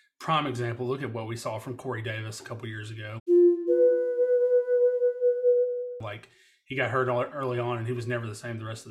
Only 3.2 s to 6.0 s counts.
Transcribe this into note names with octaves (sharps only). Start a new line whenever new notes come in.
F4
B4